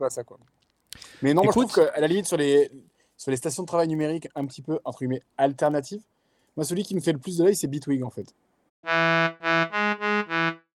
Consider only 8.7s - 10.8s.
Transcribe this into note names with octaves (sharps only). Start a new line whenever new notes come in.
E3
E3
G#3
G#3
E3